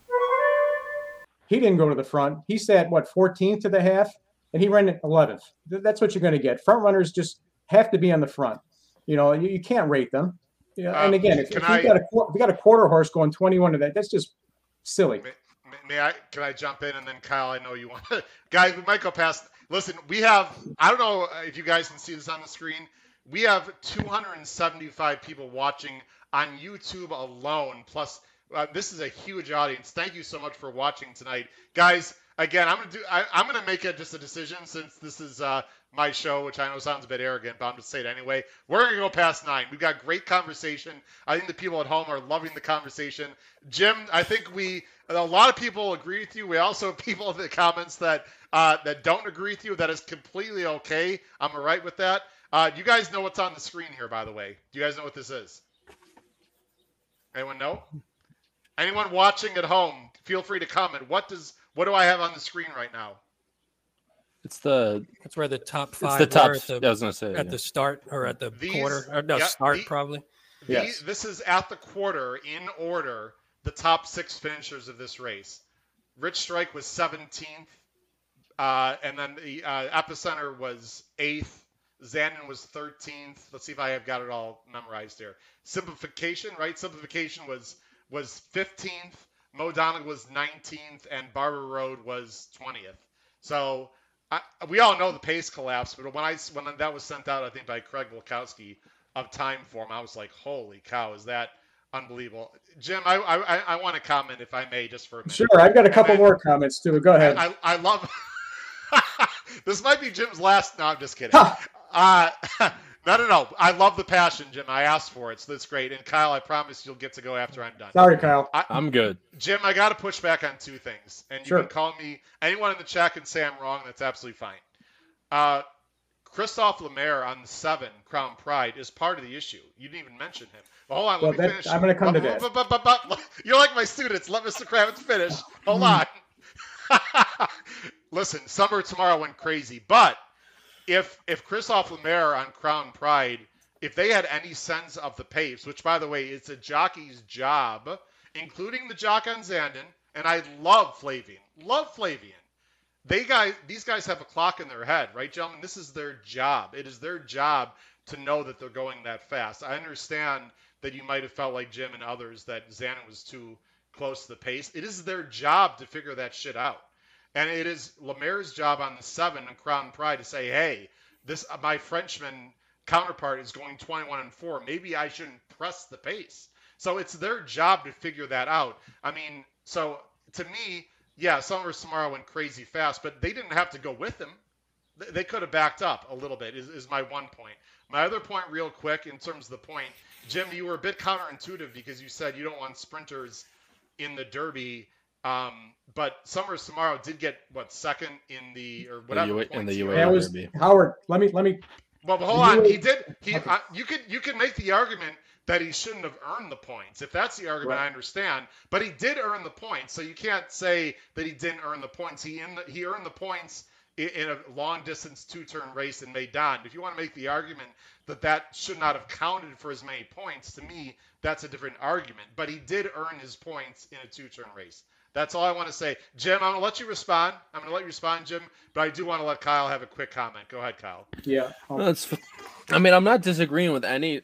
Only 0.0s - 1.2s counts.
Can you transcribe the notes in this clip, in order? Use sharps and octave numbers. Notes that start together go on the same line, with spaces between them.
B4
C#6
C5
D5